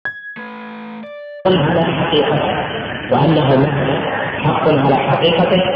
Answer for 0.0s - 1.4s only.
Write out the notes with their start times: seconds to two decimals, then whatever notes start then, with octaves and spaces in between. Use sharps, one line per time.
0.05 G#6
0.37 A3 B4
1.03 D5